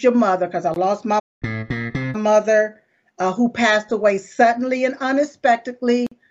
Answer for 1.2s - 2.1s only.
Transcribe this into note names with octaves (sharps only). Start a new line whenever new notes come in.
A2
A#2
C3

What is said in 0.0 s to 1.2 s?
your mother because I lost my